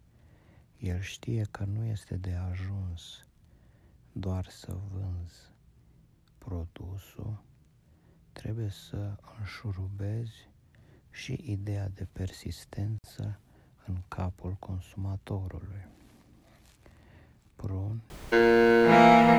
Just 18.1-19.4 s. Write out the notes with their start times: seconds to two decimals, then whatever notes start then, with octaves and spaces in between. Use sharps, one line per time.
18.32 A#2
18.85 E3 A#3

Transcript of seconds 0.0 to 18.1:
El știe că nu este de ajuns doar să vânzi produsul, trebuie să înșurubezi și ideea de persistență în capul consumatorului. Prun